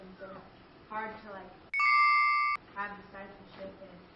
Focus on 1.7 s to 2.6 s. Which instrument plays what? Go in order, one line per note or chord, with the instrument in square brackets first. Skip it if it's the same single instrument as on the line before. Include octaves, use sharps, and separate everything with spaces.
[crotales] C#7
D6
C7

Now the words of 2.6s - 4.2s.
have discipleship and